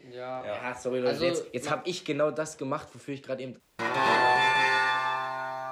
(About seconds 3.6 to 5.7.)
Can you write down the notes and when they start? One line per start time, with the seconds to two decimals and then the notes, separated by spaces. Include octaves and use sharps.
3.79 A2
3.87 B2
3.94 C3 A5
4.06 A2
4.14 B2
4.35 C3
4.55 C3